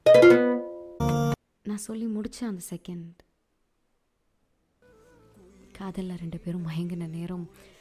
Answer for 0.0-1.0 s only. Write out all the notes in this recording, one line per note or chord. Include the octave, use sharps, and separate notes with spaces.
D#5
B4
F4
B3